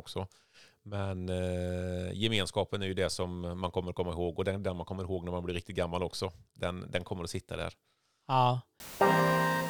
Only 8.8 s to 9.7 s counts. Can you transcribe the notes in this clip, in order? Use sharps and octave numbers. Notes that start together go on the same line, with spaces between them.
E3 G3 A#3 C4 C5 A#5